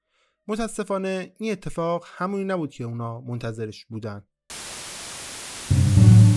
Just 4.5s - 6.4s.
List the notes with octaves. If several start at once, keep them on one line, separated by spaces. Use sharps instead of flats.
G2 C3
A1 A2 F#3 D4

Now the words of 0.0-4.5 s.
متاسفانه این اتفاق همونی نبود که اونا منتظرش بودن.